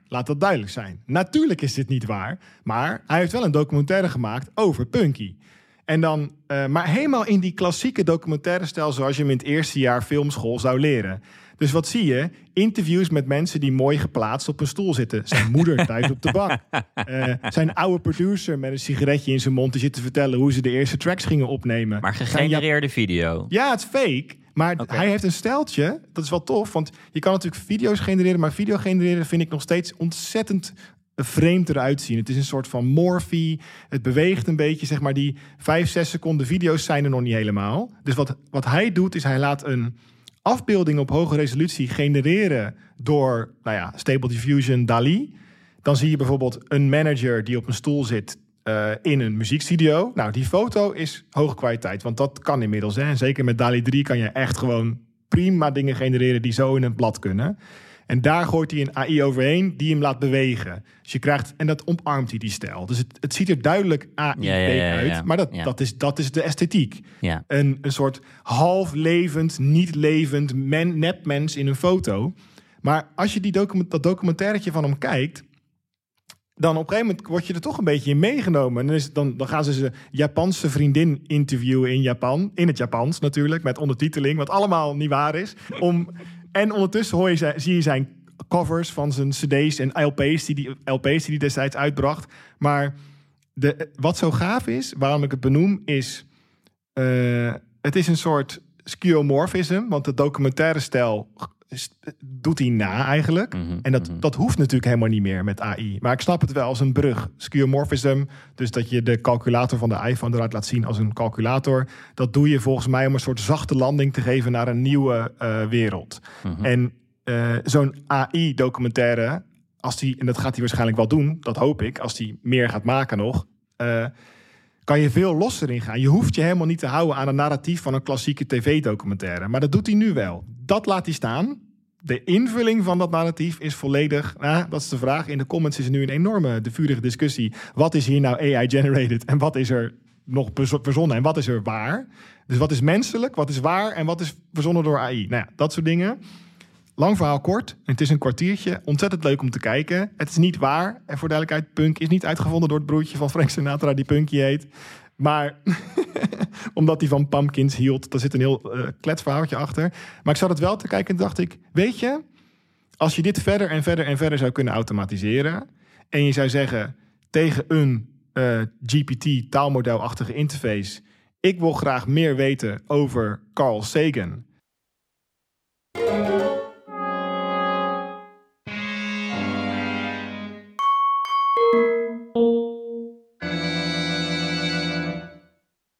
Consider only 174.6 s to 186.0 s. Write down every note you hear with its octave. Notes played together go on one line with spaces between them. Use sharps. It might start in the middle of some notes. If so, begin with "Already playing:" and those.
F4 A4 A#4
D#2 G#3 E5
G#3 F#4 G4
C#4 A4
F#3 G#3 C4 C#4 G#4
G#3 E4 C5 C#5
G2 B3 F5
G3
C#6
C#6
A#4
A#3
A#3
E2 F3 D4 E4 B4 F#5